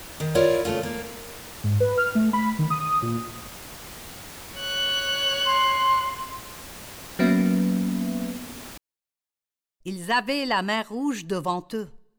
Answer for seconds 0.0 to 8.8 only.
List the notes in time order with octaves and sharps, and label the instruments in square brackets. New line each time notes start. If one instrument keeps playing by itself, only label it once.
[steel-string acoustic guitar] D#3
E4 F4 A#4 C#5 D5
C#3 A3 C#4 F4
A#3
[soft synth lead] G#2
B4
F6
A3
B5
D#3
D#6
A#2
[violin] C#5 F#6
[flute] C6
[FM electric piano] F#3 A#3 B3 C#4 B4 E5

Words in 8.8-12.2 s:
Ils avaient la mer rouge devant eux.